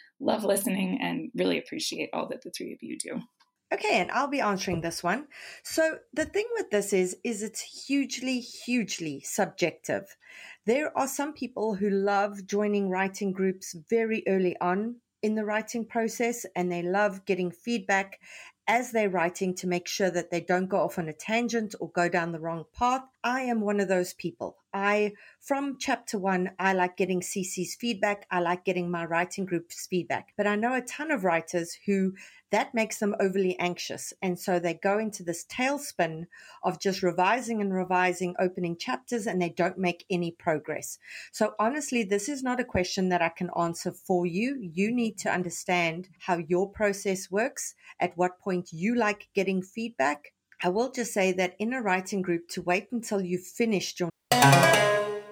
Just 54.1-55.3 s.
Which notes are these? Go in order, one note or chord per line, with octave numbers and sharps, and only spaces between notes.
B3
C#3
F3
E4
G#3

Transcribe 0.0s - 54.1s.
love listening and really appreciate all that the three of you do. Okay, and I'll be answering this one. So the thing with this is is it's hugely hugely subjective. There are some people who love joining writing groups very early on in the writing process and they love getting feedback as they're writing to make sure that they don't go off on a tangent or go down the wrong path. I am one of those people. I, from chapter one, I like getting Cece's feedback. I like getting my writing group's feedback. But I know a ton of writers who that makes them overly anxious. And so they go into this tailspin of just revising and revising opening chapters and they don't make any progress. So honestly, this is not a question that I can answer for you. You need to understand how your process works, at what point you like getting feedback I will just say that in a writing group, to wait until you've finished your